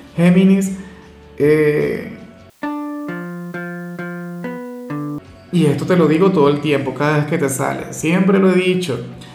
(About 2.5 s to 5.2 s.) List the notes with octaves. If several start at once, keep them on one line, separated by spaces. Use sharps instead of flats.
D4
F3
F3
F3
B3
D3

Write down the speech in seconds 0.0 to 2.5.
Géminis, eh,